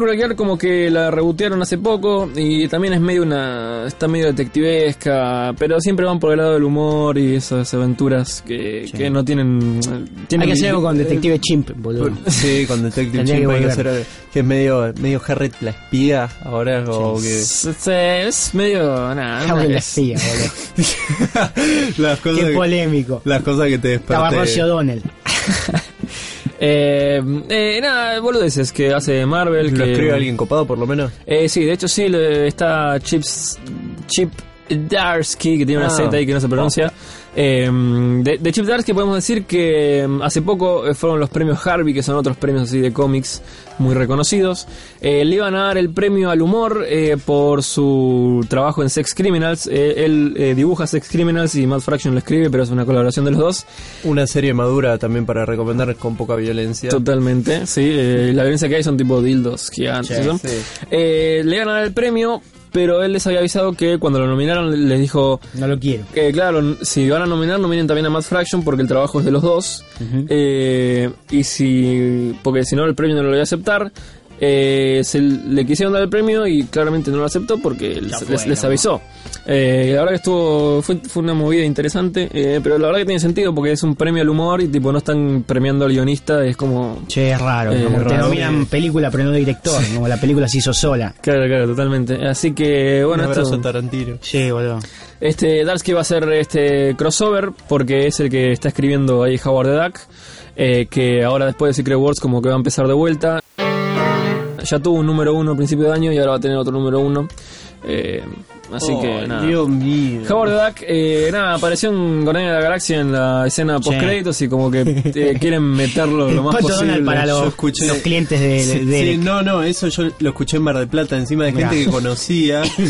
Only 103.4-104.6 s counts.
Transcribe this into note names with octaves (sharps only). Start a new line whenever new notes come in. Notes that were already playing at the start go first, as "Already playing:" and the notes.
D3 G3 A4 C#5 D5
B2 D#4 A#4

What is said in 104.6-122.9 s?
Ya tuvo un número uno a principio de año y ahora va a tener otro número uno. Eh, así Oh, que nada. Dios mío. Howard Duck, eh, nada, apareció en Guardianes de la Galaxia en la escena Sí. post créditos y como que eh, quieren meterlo lo más Pato posible. Donald para yo los, escuché- los clientes de, de Sí, sí, no, no, eso yo lo escuché en Mar del Plata encima de Mirá. gente que conocía